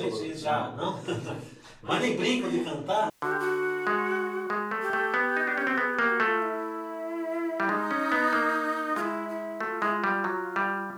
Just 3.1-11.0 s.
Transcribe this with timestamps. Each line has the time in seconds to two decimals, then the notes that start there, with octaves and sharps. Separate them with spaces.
3.22 D3 F#4
3.31 G4
3.40 F#4
3.87 G#3
4.50 G#3
4.71 A3
4.82 G4
4.93 A3
5.14 B3
5.37 D#4
5.47 D4
5.58 C#4
5.67 C4
5.77 B3 G#4
5.93 G4
5.99 A#3
6.10 F#4
6.20 A3
6.26 F4
6.42 E4
7.60 G3
7.69 G#3 D#4
7.91 C#4
8.12 B3
8.33 A#3
8.96 G#3 E4 F4
9.29 E4
9.60 A3 F#4
9.71 F4
9.81 G#3 E4
9.92 F4
10.04 G3
10.24 F#3
10.56 G3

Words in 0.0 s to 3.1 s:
Eles, já, não? Mas nem brincam de cantar?